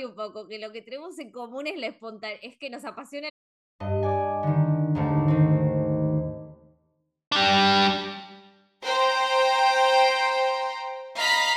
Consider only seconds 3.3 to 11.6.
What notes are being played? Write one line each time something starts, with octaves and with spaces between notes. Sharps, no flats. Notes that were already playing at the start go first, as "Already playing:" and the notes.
G2 D#5
D5 G#5
D3 D#3
D#2 G#2 A3
D#3 C4
G3 D4
C5 G5 A#5
D#5 F5 A#5 B5 B6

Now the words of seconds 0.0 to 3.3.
Un poco, que lo que tenemos en común es la espontaneidad, es que nos apasiona